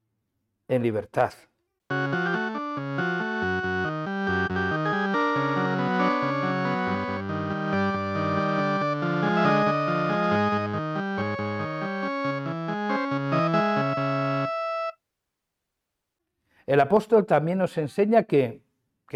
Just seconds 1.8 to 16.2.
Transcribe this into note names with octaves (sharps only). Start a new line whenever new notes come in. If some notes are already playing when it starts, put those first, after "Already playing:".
C#3 F#4
F3 F#4
G4
A3 F#4
D4
C#3
F3 F#4
A3
F#2
F#2
D#3
G3
F#2 G4
F#2
G4
D#3
G#4
G3
D4 A#4
C#3
F#3
B3
D4 C#5
C#3
F#3
B3
G2
G2
D#3
G3
G2 D5
G2
D#3
G3
D3
D3
F3
G#3
E5
D3 D#5
D3
F3
G#3
G#2
G#2
D#3
G3
G#2 C#5
G#2
D#3
G3
C#4
C#3
E3
G#3
C#4 C5
C#3
E3 D#5
G#3 E5
C#3
C#3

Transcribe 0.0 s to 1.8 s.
en libertad.